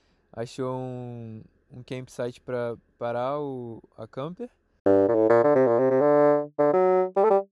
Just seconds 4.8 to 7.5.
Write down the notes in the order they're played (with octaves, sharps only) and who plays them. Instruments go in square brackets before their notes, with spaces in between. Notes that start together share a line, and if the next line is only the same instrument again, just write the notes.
[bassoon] G2
A#2
A2
A#2
D3
C3
A#2
C3
C3
D3
D3
F#3
G3
A3
G3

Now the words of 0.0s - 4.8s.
achou um, um campsite para parar o, a camper,